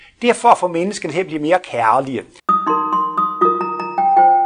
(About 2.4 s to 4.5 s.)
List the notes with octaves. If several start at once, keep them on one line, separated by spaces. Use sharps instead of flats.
D#6
D#4 A#4 C6
C6
D#6
F4 A#4 D#6
A#5
A#5
G5
F4 C5 G5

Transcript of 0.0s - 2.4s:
Det er for at få menneskene til at blive mere kærlige.